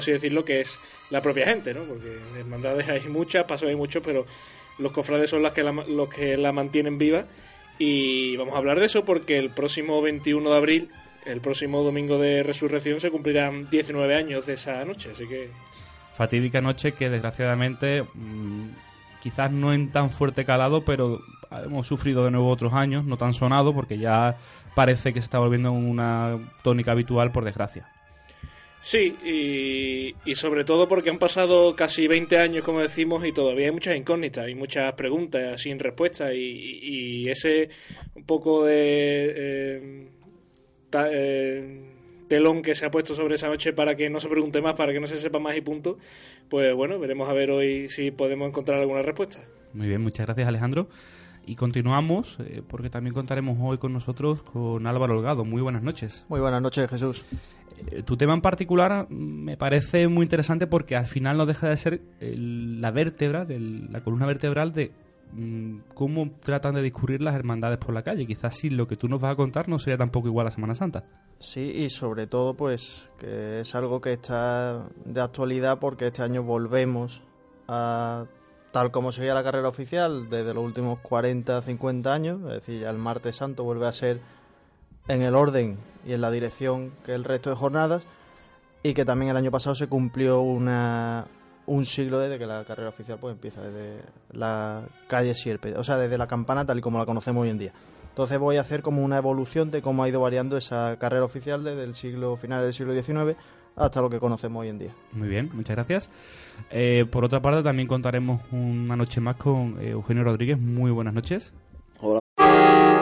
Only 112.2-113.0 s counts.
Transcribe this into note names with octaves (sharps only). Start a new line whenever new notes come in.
D#3 F#3 G4 G#4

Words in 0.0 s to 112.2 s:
así decirlo, que es la propia gente, ¿no? Porque hermandades hay muchas, pasos hay muchos, pero los cofrades son las que la, los que la mantienen viva. Y vamos a hablar de eso porque el próximo 21 de abril, el próximo domingo de resurrección, se cumplirán 19 años de esa noche. Así que Fatídica noche que desgraciadamente mm, quizás no en tan fuerte calado, pero hemos sufrido de nuevo otros años, no tan sonado, porque ya parece que se está volviendo una tónica habitual, por desgracia. Sí, y, y, sobre todo porque han pasado casi 20 años, como decimos, y todavía hay muchas incógnitas, hay muchas preguntas sin respuesta, y, y ese un poco de eh, ta, eh, telón que se ha puesto sobre esa noche para que no se pregunte más, para que no se sepa más y punto, pues bueno, veremos a ver hoy si podemos encontrar alguna respuesta. Muy bien, muchas gracias Alejandro. Y continuamos, eh, porque también contaremos hoy con nosotros con Álvaro Holgado. Muy buenas noches. Muy buenas noches, Jesús. Eh, tu tema en particular me parece muy interesante porque al final no deja de ser el, la vértebra, el, la columna vertebral de mmm, cómo tratan de discurrir las hermandades por la calle. Quizás si lo que tú nos vas a contar no sería tampoco igual a Semana Santa. Sí, y sobre todo, pues, que es algo que está de actualidad porque este año volvemos a tal como sería la carrera oficial desde los últimos 40, 50 años, es decir, el martes santo vuelve a ser en el orden y en la dirección que el resto de jornadas, y que también el año pasado se cumplió una, un siglo desde que la carrera oficial pues empieza desde la calle Sierpe, o sea, desde la campana tal y como la conocemos hoy en día. Entonces voy a hacer como una evolución de cómo ha ido variando esa carrera oficial desde el siglo final del siglo XIX hasta lo que conocemos hoy en día. Muy bien, muchas gracias. Eh, por otra parte, también contaremos una noche más con eh, Eugenio Rodríguez. Muy buenas noches. Hola,